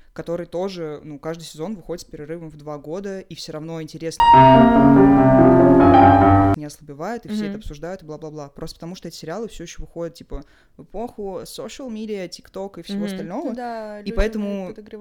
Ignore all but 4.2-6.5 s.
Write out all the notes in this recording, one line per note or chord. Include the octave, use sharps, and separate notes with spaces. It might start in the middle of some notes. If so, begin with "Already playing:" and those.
Already playing: A#5
C3
A#3
C#3
G3
C3
F3
C#4
G2 G#5
G5
G2
G5
G2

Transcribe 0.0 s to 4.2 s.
который тоже, ну, каждый сезон выходит с перерывом в два года, и все равно интерес